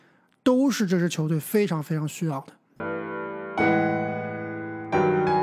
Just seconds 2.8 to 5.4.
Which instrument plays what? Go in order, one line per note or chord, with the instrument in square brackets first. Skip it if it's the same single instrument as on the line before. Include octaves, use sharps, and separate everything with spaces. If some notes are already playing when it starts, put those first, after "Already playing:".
Already playing: [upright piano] G2 E3 A3
[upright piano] A2 E3 G#3 [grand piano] F#5
[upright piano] G2 D#3 F#3 [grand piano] G5
[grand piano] G#5